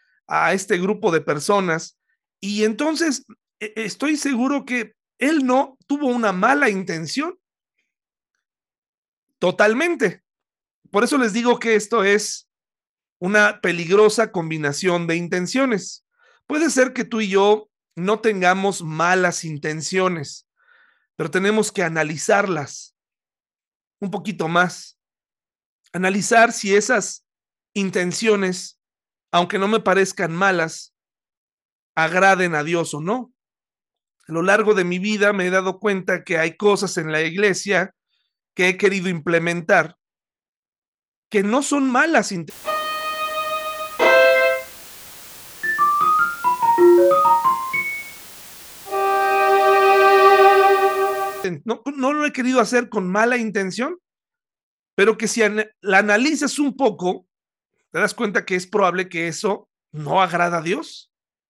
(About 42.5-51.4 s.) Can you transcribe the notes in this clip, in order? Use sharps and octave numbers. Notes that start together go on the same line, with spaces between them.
D#5
C5 E5
A6
D6
D#6
F6
B5
A#5
F4
C#5
D#6
A#5
C6
C#7
G4 D#5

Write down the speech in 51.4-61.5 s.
no, no, lo he querido hacer con mala intención, pero que si la analizas un poco, te das cuenta que es probable que eso no agrada a Dios.